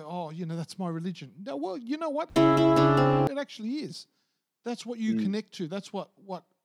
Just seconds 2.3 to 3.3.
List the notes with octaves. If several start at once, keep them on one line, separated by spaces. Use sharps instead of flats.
C#3 E4
E4
C#3 D4
C4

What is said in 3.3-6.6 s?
It actually is. That's what you connect to. That's what what